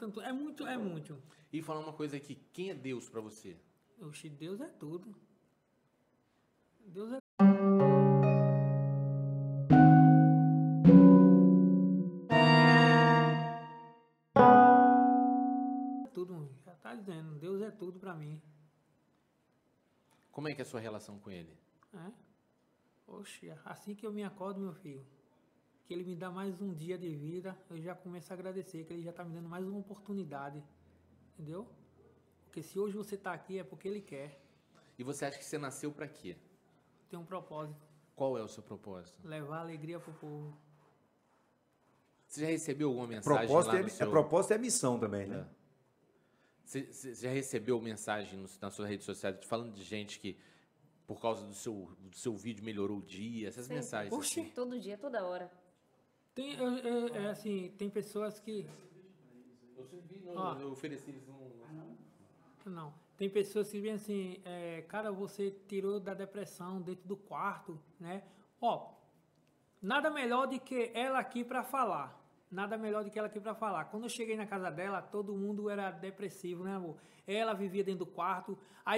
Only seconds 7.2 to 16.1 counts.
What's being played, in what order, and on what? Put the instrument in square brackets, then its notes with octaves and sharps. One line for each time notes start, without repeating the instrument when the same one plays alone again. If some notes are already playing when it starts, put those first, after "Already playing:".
[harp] G3
C#3
D#5
[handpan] D#3 C4 F#5
F3 F#3 C#4 B4
[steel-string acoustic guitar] D#3 E4 [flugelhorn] A#3 [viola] B3 A#5
[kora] B3 C#4